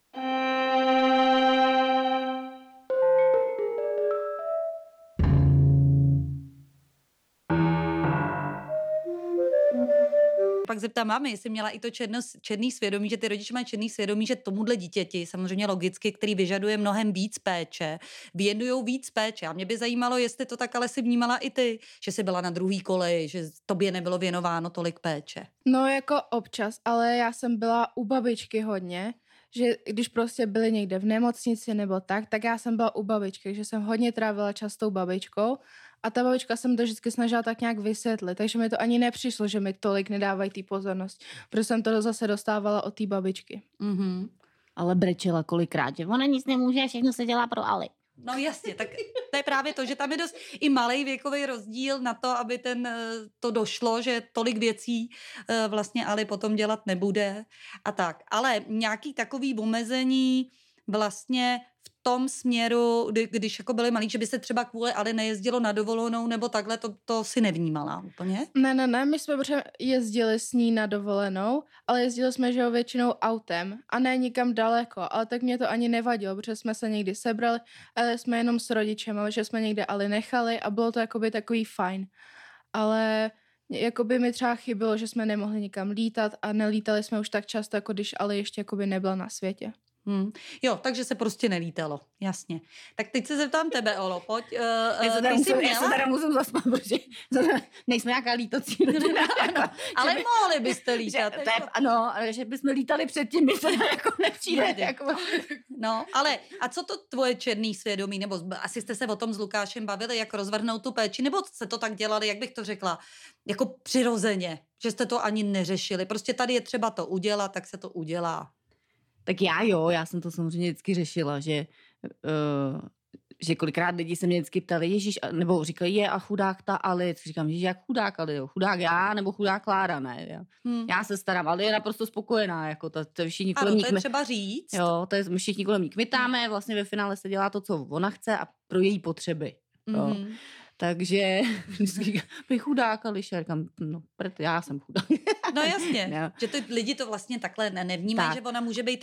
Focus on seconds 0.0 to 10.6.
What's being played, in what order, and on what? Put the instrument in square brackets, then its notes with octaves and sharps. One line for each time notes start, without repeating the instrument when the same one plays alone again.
[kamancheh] C4 G5
[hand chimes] C5
A5
C#7
A#4
G#4
D5
D5
E6
E5
[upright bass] E2 C#3
[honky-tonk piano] E2
G1
[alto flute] D#5
F4
C5
D5
B3
D5
D5
G4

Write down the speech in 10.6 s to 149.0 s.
pak zeptám mami, jestli měla i to černo, černý svědomí, že ty rodiče mají černý svědomí, že tomuhle dítěti, samozřejmě logicky, který vyžaduje mnohem víc péče, věnují víc péče. A mě by zajímalo, jestli to tak ale si vnímala i ty, že jsi byla na druhý koleji, že tobě nebylo věnováno tolik péče. No jako občas, ale já jsem byla u babičky hodně, že když prostě byli někde v nemocnici nebo tak, tak já jsem byla u babičky, že jsem hodně trávila čas s tou babičkou a ta babička se mi to vždycky snažila tak nějak vysvětlit, takže mi to ani nepřišlo, že mi tolik nedávají ty pozornost, protože jsem to zase dostávala od té babičky. Mm-hmm. Ale brečela kolikrát, že ona nic nemůže, všechno se dělá pro Ali. No jasně, tak to je právě to, že tam je dost i malý věkový rozdíl na to, aby ten, eh, to došlo, že tolik věcí eh, vlastně Ali potom dělat nebude a tak. Ale nějaký takový omezení vlastně v tom směru, kdy, když jako byli malí, že by se třeba kvůli ale nejezdilo na dovolenou nebo takhle, to, to si nevnímala úplně? Ne, ne, ne, my jsme jezdili s ní na dovolenou, ale jezdili jsme, že jo, většinou autem a ne nikam daleko, ale tak mě to ani nevadilo, protože jsme se někdy sebrali, ale jsme jenom s rodičem, ale že jsme někde ale nechali a bylo to jakoby takový fajn. Ale jakoby mi třeba chybilo, že jsme nemohli nikam lítat a nelítali jsme už tak často, jako když ale ještě jakoby nebyla na světě. Hmm. Jo, takže se prostě nelítalo, jasně. Tak teď se zeptám tebe, Olo, pojď. Uh, já, se teda musím, měla... já se teda musím zaspat, protože nejsme nějaká lítací rodina. ano, ale by, mohli byste lítat. Že, to je, ano, že bychom lítali předtím, mi teda jako nepřijde. Jako... No, ale a co to tvoje černý svědomí, nebo asi jste se o tom s Lukášem bavili, jak rozvrhnout tu péči, nebo jste to tak dělali, jak bych to řekla, jako přirozeně, že jste to ani neřešili. Prostě tady je třeba to udělat, tak se to udělá. Tak já jo, já jsem to samozřejmě vždycky řešila, že, uh, že kolikrát lidi se mě vždycky ptali, Ježíš, nebo říkali, je a chudák ta Ali, říkám, Ježíš, jak chudák Ali, jo? chudák já nebo chudák Klára, ne? Já, hmm. já se starám, Ali je naprosto spokojená, jako to, to všichni kolem to je třeba říct. Jo, to je, my všichni kolem ní kmitáme, vlastně ve finále se dělá to, co ona chce a pro její potřeby. Mm-hmm. Takže vždycky mi chudák, ale říkám, no, já jsem chudák. No jasně, no. že ty lidi to vlastně takhle nevnímají, tak. že ona může být